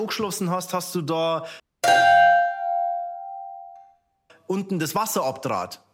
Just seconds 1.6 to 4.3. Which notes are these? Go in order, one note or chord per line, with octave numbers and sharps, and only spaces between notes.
F5 G5